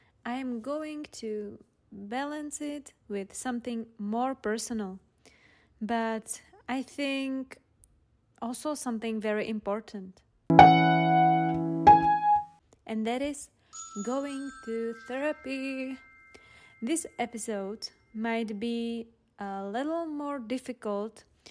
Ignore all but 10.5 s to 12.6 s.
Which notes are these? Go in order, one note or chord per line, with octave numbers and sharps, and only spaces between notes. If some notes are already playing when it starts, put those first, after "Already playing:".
Already playing: E3 C#4 E4
F#5
G#5